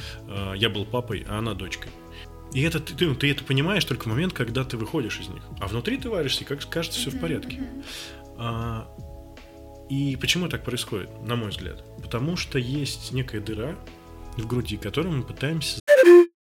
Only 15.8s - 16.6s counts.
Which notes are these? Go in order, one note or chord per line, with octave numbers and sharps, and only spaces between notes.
D5
C5
F4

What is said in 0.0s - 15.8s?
э, я был папой, а она дочкой. И это ты, ну, ты это понимаешь только в момент, когда ты выходишь из них. А внутри ты варишься, как кажется, все в порядке. А, и почему так происходит, на мой взгляд? Потому что есть некая дыра в груди, которую мы пытаемся